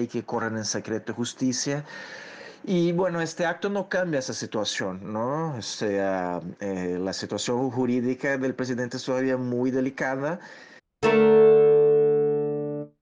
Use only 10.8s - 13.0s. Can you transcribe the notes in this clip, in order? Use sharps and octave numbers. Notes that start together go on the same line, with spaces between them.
D3 A3 A#4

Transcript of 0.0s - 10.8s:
y que corren en secreto de justicia. Y bueno, este acto no cambia esa situación, ¿no? Sea, eh, la situación jurídica del presidente es todavía muy delicada